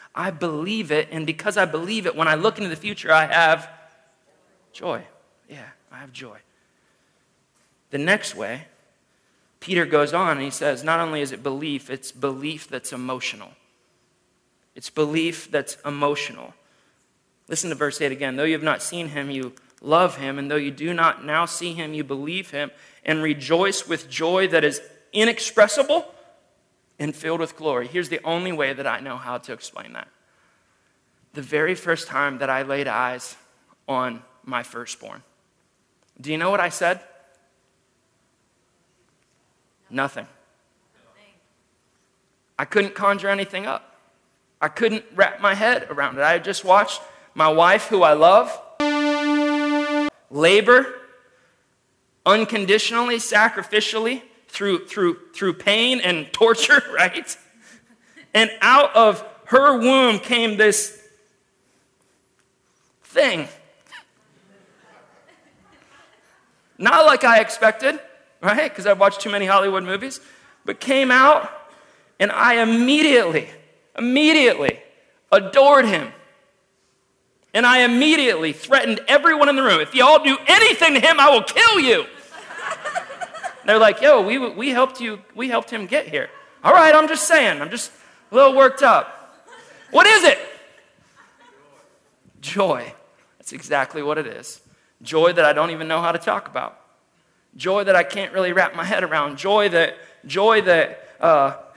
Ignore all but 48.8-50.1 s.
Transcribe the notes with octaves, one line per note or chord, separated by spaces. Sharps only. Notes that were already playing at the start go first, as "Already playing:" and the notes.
Already playing: D4
D4